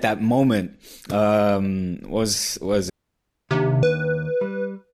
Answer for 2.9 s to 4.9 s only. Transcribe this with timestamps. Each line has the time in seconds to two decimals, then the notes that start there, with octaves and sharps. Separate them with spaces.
3.51 D#2 C3 D#3 D4
3.83 B4
4.41 G3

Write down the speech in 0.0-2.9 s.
that moment, um, was was